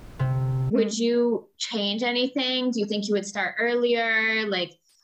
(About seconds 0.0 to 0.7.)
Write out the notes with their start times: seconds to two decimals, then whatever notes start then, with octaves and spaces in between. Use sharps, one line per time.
0.19 C3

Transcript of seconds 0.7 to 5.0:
would you change anything do you think you would start earlier like